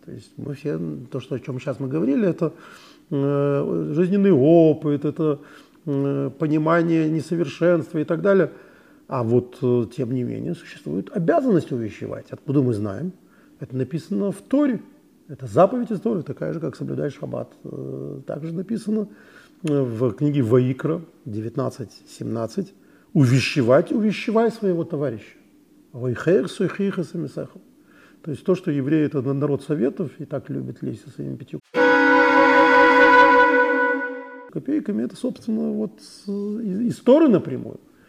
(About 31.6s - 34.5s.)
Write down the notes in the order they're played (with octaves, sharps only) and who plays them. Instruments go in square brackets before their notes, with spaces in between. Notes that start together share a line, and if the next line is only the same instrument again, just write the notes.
[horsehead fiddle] C#4 D#4 [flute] B4